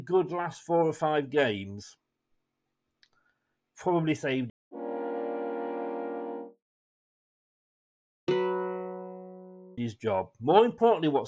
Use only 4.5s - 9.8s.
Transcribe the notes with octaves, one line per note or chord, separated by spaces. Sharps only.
G3 A#3 C#4 D4 F4 A#4
F#3 B4